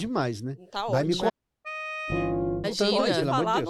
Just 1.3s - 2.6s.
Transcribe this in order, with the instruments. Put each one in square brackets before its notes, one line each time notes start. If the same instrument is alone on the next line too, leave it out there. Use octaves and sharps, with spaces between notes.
[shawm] D#5
[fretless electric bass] G1 E3 [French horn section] C#4 D4 F4